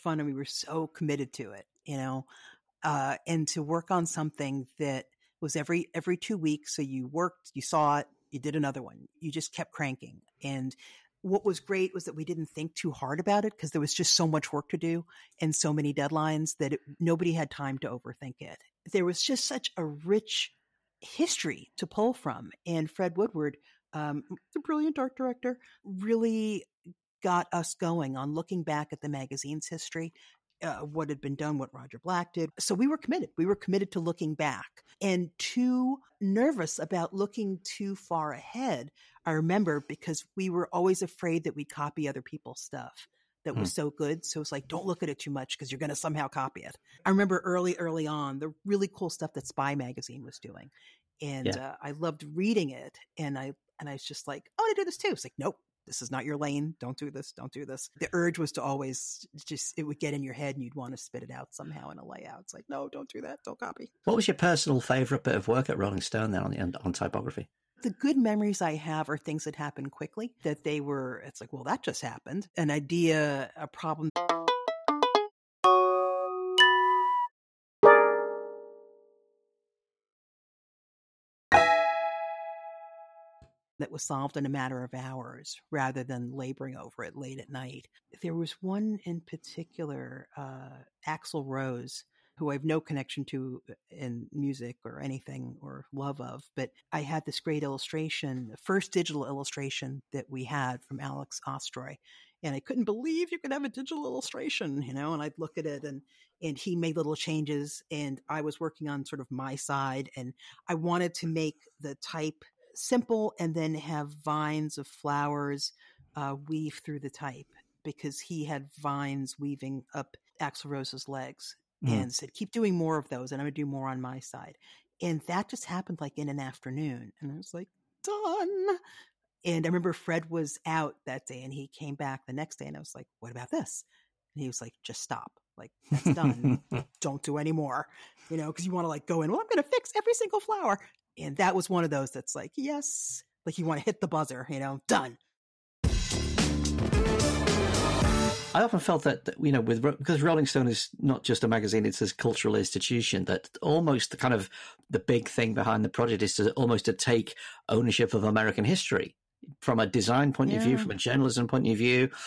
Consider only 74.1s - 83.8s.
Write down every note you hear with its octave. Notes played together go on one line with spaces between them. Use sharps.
F3
E3
B4
E5
D4
B4
G#4
F#4 C#5 C#6 D#6
B5 A6 F#7
G#4 A#4 D5
E5 G#5 A#6